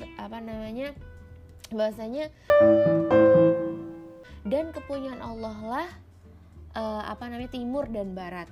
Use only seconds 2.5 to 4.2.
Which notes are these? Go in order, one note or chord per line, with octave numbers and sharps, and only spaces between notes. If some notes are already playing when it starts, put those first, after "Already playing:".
Already playing: D5
A2
E3
A2 C5
E3